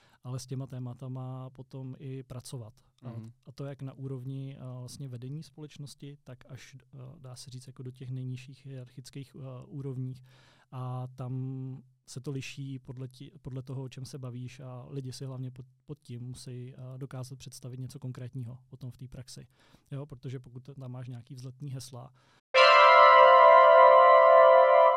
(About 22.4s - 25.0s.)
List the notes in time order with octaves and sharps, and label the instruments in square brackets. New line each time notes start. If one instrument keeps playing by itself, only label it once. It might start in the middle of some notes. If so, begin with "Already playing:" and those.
[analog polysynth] C5 D5 E5 F5 B5 C6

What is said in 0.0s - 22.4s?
ale s těma tématama potom i pracovat. Mm. A to jak na úrovni uh, vlastně vedení společnosti, tak až uh, dá se říct jako do těch nejnižších hierarchických uh, úrovních. A tam se to liší podle, tí, podle toho, o čem se bavíš a lidi si hlavně pod, pod tím musí uh, dokázat představit něco konkrétního potom v té praxi. Jo, protože pokud tam máš nějaký vzletní hesla,